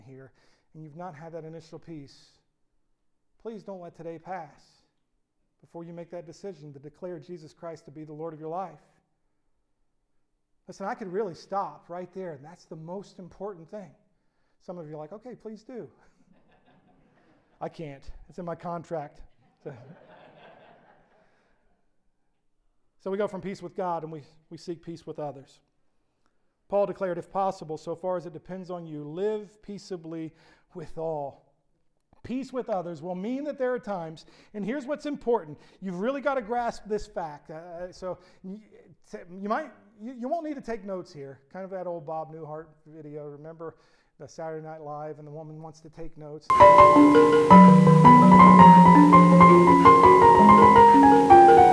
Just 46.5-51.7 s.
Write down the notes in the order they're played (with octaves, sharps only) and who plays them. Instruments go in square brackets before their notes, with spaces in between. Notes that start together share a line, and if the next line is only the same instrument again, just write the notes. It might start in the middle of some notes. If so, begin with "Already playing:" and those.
Already playing: [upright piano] C6
[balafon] D5 [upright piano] B5
[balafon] D5 [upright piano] C6
[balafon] D4
A#4
A#4
[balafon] F#3 [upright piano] B5
[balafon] D#3
D#3
[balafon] B3 [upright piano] B5
[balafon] F#3
[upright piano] B5
[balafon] F#3 [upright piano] C6
[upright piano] B5
[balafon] F3 [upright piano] A#5
[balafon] F3
[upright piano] B5
[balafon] D4
[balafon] F3 [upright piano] C6
[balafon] F3
[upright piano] C6
[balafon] F4
[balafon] C#4 [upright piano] B5
[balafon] A#4 [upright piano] C6
[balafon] F#4 [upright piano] B5
[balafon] A#4 [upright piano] A#5
[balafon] G#3 [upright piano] A#5
[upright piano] C6
[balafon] A#4 [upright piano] B5
[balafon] A#4 [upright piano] A#5
[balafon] C#4
[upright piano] G#5
[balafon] A#4
[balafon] F4 [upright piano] G5
[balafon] A#4
[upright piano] F#5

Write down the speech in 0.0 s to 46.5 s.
here and you've not had that initial peace, please don't let today pass before you make that decision to declare Jesus Christ to be the Lord of your life. Listen, I could really stop right there, and that's the most important thing. Some of you are like, okay, please do. I can't, it's in my contract. So we go from peace with God and we, we seek peace with others. Paul declared, if possible, so far as it depends on you, live peaceably with all. Peace with others will mean that there are times, and here's what's important. You've really got to grasp this fact. Uh, so you, might, you, won't need to take notes here. Kind of that old Bob Newhart video. Remember the Saturday Night Live, and the woman wants to take notes.